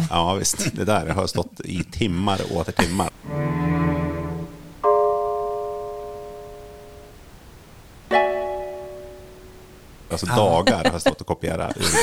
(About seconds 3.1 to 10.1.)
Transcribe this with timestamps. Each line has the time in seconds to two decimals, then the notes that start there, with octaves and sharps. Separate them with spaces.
3.27 E2 D3
4.84 G#4 D5 F5 A#5 C6 D6
8.11 F#4 D5 E5 G#5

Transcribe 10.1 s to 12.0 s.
Alltså dagar har jag stått och kopierat ur